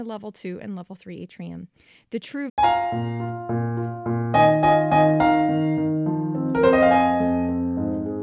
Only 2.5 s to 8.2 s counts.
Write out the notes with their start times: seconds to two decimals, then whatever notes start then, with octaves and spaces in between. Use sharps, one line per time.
2.58 G#5
2.63 F4 F5 A#5
2.92 A#2
3.20 F4
3.49 A#2
3.77 F4
4.06 A#2
4.34 D#3 D#5 G#5
4.63 F4 D#5 G#5
4.91 D#3 D#5 G#5
5.20 D#3 F5 A#5
5.49 D#3
5.77 D#3
6.06 F3
6.35 C4
6.55 A#4
6.63 F2 C5
6.73 D#5
6.83 F5
6.91 C4 D#5 G#5
7.20 F2
7.49 C4
7.77 G#2
8.05 G#4